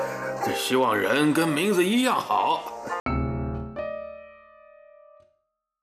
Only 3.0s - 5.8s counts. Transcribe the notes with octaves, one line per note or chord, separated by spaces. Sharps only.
D1 C3 E6 C#7
D5 D#5